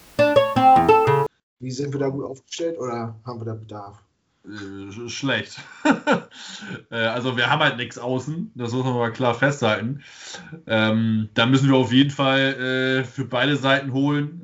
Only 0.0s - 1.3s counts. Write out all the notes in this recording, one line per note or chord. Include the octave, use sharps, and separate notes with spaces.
D4
C#5
C4
E2
A4
C#3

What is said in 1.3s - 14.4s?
Wie sind wir da gut aufgestellt oder haben wir da Bedarf? Äh, schlecht. Äh, also wir haben halt nichts außen, das muss man mal klar festhalten. Ähm, da müssen wir auf jeden Fall äh, für beide Seiten holen.